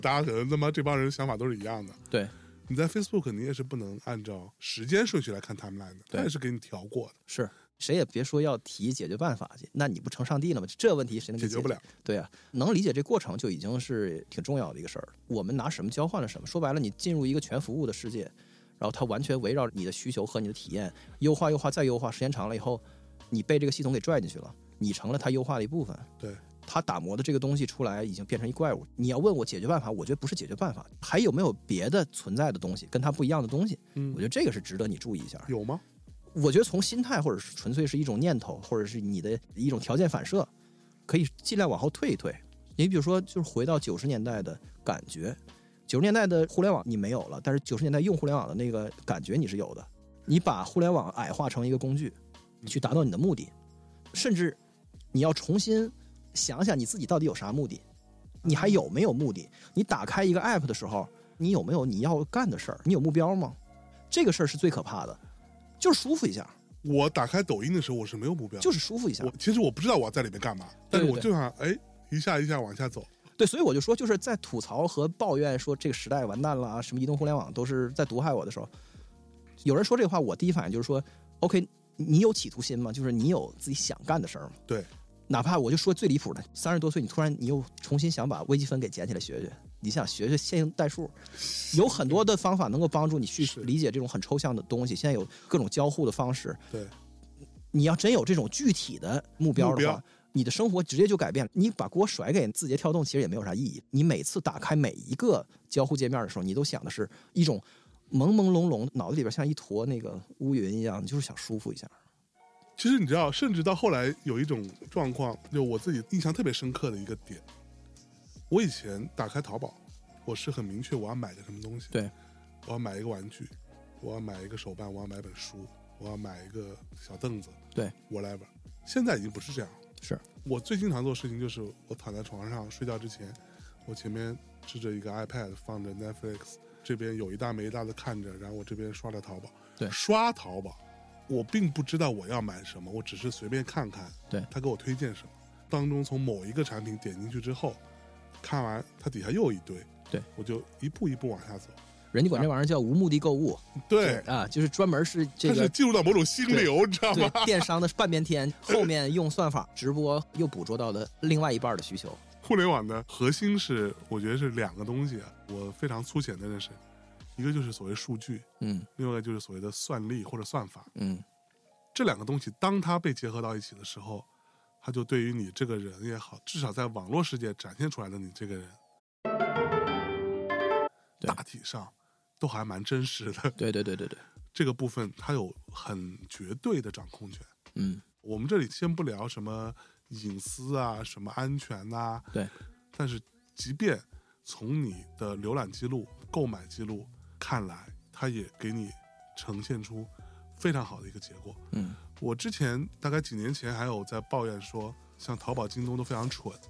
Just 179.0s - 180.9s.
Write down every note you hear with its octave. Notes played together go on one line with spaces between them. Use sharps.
A3 E5
A3 F5
E2 A#4
E2 A4
G2 G4
G2
G3
D4
D4 F4
G4
D4
A4